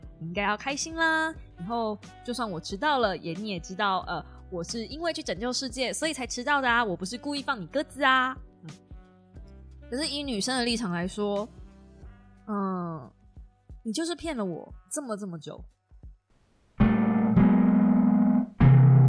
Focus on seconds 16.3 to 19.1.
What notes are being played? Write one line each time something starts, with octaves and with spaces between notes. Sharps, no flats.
A#2 G3 A3
F#3 G#3 A#3 B3
C3 D#3 E3 A#3